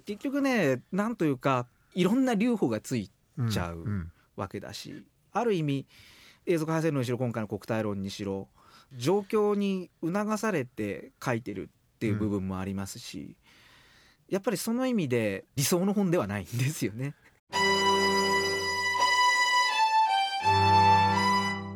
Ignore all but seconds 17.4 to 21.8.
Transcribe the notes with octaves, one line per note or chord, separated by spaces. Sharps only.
F#2 E3 G3 B5
B5
A5
G5
G2 E3 G3 A5
B5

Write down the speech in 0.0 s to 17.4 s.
結局ねなんというかいろんな留保がついちゃう、んん。わけだしある意味永続派生論にしろ今回の国体論にしろ状況に促されて書いてるっていう部分もありますし、やっぱりその意味で理想の本ではないんですよね。